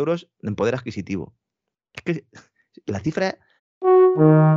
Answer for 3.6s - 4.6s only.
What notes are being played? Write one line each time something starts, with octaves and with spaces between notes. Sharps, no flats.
F#4
D#3